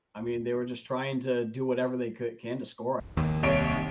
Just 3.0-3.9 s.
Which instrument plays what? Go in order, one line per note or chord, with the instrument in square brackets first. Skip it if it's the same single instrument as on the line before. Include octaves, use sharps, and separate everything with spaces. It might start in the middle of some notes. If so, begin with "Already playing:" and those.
[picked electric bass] D#2 D#3
[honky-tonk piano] C2 C#5 D7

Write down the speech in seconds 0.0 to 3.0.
I mean, they were just trying to do whatever they could can to score.